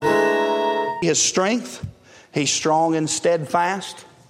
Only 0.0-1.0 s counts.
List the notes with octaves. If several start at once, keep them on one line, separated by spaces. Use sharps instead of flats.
D3 E3 G#3 A3 E5 A#5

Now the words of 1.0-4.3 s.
his strength. He's strong and steadfast.